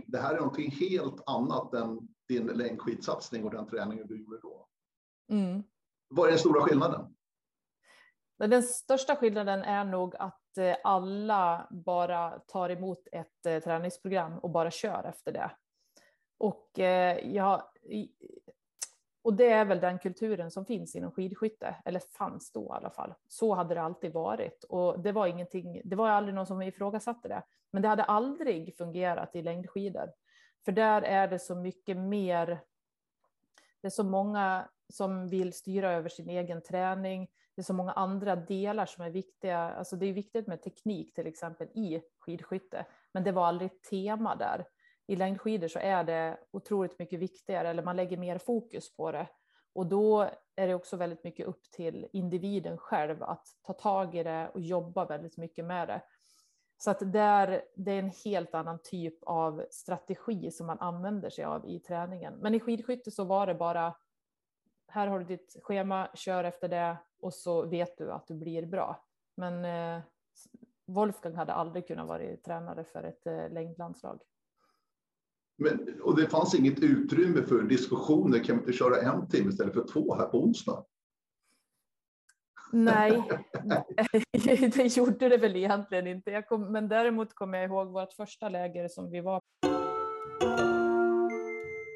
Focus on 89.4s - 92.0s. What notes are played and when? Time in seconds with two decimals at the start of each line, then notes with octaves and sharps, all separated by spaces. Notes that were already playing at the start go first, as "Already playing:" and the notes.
89.63 D4 F#4 A4 C5
90.41 A#3 F#4 B4
90.58 F4 A#4 D5
91.30 A4 C7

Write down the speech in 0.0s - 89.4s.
Det här är någonting helt annat än din längdskidsatsning och den träningen du gjorde då. Mm. Vad är den stora skillnaden? Den största skillnaden är nog att eh, alla bara tar emot ett eh, träningsprogram och bara kör efter det. Och, eh, ja, och det är väl den kulturen som finns inom skidskytte, eller fanns då i alla fall. Så hade det alltid varit och det var ingenting. Det var aldrig någon som ifrågasatte det, men det hade aldrig fungerat i längdskidor. För där är det så mycket mer. Det är så många som vill styra över sin egen träning. Det är så många andra delar som är viktiga. Alltså det är viktigt med teknik till exempel i skidskytte, men det var aldrig tema där. I längdskidor så är det otroligt mycket viktigare, eller man lägger mer fokus på det. Och då är det också väldigt mycket upp till individen själv att ta tag i det och jobba väldigt mycket med det. Så att där, det är en helt annan typ av strategi som man använder sig av i träningen. Men i skidskytte så var det bara, här har du ditt schema, kör efter det och så vet du att du blir bra. Men eh, Wolfgang hade aldrig kunnat vara tränare för ett eh, längdlandslag. Men, och det fanns inget utrymme för diskussioner, kan vi inte köra en timme istället för två här på onsdag? Nej, det gjorde det väl egentligen inte. Kom, men däremot kommer jag ihåg vårt första läger som vi var